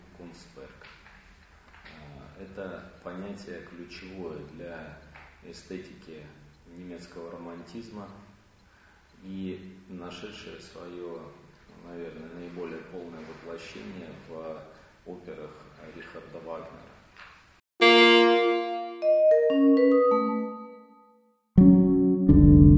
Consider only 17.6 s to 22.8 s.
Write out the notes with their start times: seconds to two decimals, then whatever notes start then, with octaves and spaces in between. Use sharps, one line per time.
17.82 A#3 F4
19.02 D#5
19.31 A#4
19.50 C#4
19.77 B4
19.92 D#6
20.11 A3
21.58 F#3 C#4
22.29 F1 C2 D3 D4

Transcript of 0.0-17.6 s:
Кунстберг. Это понятие ключевое для эстетики немецкого романтизма и нашедшее свое, наверное, наиболее полное воплощение в операх Рихарда Вагнера.